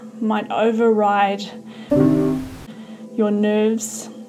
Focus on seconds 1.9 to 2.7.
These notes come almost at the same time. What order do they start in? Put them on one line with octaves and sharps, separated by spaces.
D4 C3 D#3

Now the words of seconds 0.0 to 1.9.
might override